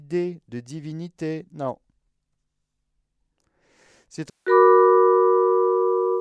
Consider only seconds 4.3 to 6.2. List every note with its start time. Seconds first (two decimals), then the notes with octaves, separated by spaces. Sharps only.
4.46 F#4 A#4 B5 D6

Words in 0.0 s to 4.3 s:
dés, de divinité, non. C'est